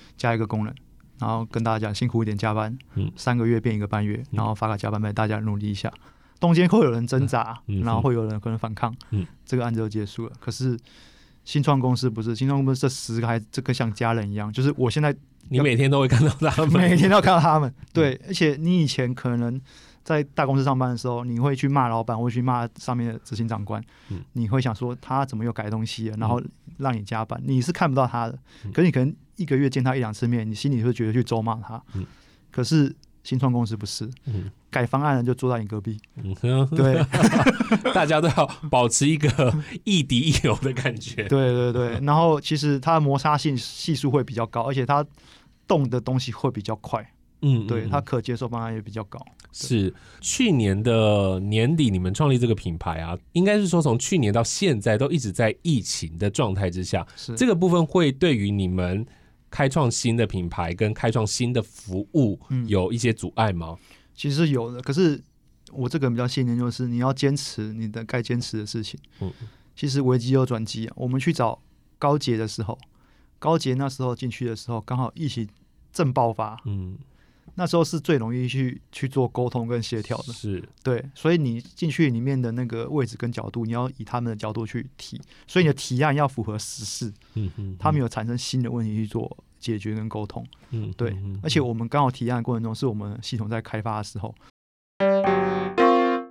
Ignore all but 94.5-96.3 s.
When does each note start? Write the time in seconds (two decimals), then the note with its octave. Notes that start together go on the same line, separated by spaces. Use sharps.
95.00 G3 D5
95.24 G1 F#3 G4 G5
95.78 C4 F4 A#4 F5 C#6